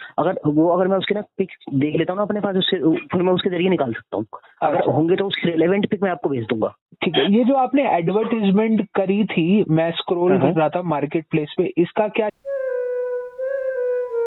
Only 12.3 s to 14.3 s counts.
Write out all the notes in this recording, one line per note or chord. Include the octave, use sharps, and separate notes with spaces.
C#5
C5
B4
C5
C#5
C5
B4
A#4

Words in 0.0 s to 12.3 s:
अगर वो अगर मैं उसके ना पिक देख लेता हूँ ना अपने पास उससे फिर मैं उसके ज़रिए निकाल सकता हूँ। अगर अच्छा। होंगे तो उसके रिलेवेंट पिक मैं आपको भेज दूँगा। ठीक है ये जो आपने एडवर्टीजमेंट करी थी मैं स्क्रॉल हाँ, कर रहा था मार्केट प्लेस पे इसका क्या